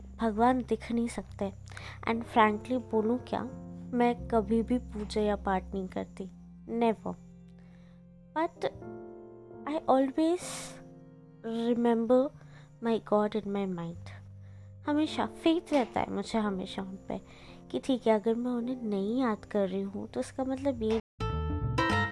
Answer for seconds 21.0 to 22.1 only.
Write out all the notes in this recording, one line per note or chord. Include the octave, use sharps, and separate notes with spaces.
A1 A4
D#2
E2 D4
C2 A2 C3
E4 C5 A#5
G2 G#3 A4 F5 A#5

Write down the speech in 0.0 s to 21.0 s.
भगवान दिख नहीं सकते। एंड फ्रैंकली बोलूँ क्या, मैं कभी भी पूजा या पाठ नहीं करती। Never but I always remember my god in my mind हमेशा फेथ रहता है मुझे हमेशा उन पर कि ठीक है, अगर मैं उन्हें नहीं याद कर रही हूँ तो इसका मतलब ये